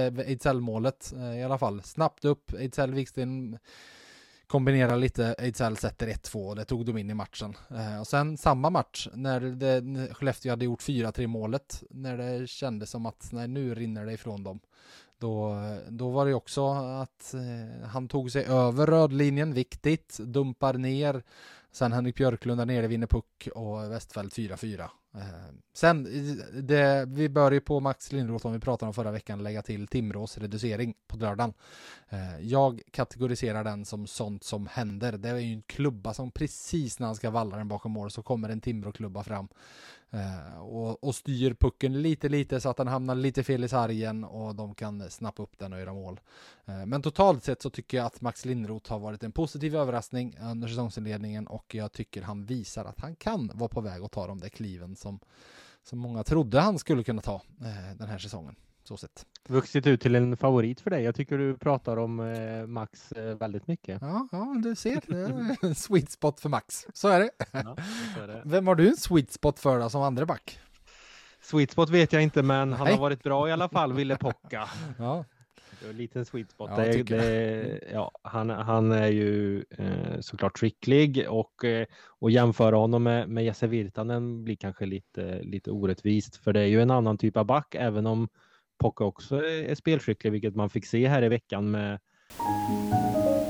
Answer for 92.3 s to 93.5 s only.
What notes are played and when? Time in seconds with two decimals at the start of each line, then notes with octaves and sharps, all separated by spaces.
92.39 A#5
92.45 G#2 G#5
92.68 G#3
92.91 A#1 F#5
93.02 F#5
93.14 G#2 D#5
93.26 C#5